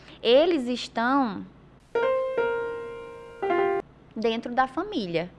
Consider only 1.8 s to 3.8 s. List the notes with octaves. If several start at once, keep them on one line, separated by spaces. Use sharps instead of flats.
A#4
C5
A#4
G4
F4
G4